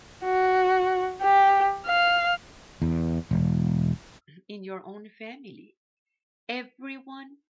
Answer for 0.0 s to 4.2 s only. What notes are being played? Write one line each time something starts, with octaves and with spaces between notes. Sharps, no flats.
F#4
G4
F5
E2
E1